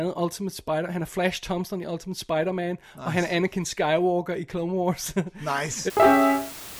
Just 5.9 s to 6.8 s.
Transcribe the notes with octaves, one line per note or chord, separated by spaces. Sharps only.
C#4 G4 G#4 E5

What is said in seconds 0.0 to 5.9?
andet Ultimate Spider. Han er Flash Thompson i Ultimate Spider-Man, nice. og han er Anakin Skywalker i Clone Wars. Nice.